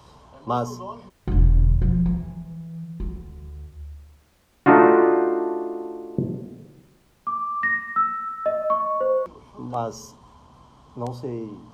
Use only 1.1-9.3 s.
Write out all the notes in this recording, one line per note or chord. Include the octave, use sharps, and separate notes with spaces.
E1 D3
F3
E3
D2
A3 D4 D#4 F4 F#4
D6
A#6
E6
D#5
C#6
C5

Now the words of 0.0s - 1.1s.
Mas,